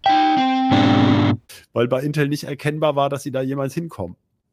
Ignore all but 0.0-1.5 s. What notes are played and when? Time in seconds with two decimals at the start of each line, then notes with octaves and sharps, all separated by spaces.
0.06 D#4 E5 G5
0.37 C4
0.71 G#2 B2 D4